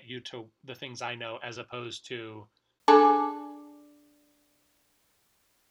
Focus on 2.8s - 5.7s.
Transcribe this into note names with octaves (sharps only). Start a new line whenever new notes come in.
D4 G#4 A4